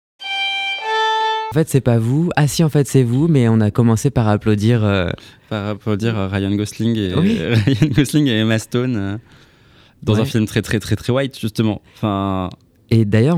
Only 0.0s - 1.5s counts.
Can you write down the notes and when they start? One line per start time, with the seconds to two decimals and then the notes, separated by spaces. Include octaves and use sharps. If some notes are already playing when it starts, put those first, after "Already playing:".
0.23 G5
0.81 A4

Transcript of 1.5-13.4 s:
fait, c'est pas vous. Ah si, en fait, c'est vous, mais on a commencé par applaudir. euh, Par dire euh, Ryan Gosling et Oui. Ryan Gosling et Emma Stone euh, dans Ouais. un film très très très très white justement. Enfin, Et d'ailleurs,